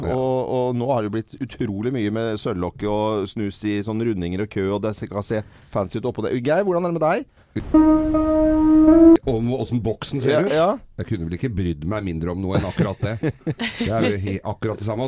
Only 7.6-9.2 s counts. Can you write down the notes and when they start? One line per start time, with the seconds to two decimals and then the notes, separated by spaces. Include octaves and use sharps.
7.74 D#4
8.14 D#4
8.87 D#4
8.92 E4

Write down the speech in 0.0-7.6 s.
Ja. Og, og nå har det jo blitt utrolig mye med sølvlokk og snus i sånne rundinger og kø, og det skal se fancy ut oppå det. Geir, hvordan er det med deg?